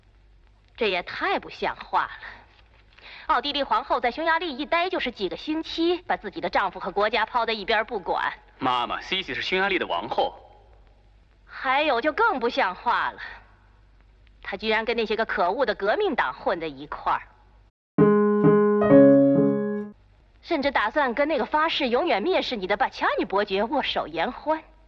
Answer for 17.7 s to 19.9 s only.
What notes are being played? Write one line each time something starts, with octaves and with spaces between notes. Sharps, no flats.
G#3
G#3
D#5
C#3 C#5
G#3